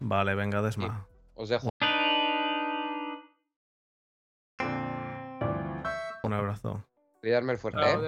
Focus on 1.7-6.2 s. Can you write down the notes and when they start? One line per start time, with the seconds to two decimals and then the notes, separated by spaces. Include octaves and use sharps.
1.82 D4 D#4 B4
4.60 F2 A#2 D3 C4
5.41 D2 G2 E3 F3 D5
5.85 E5 C#6 E6 G6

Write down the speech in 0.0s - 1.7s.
Vale, venga, Desma. Os dejo.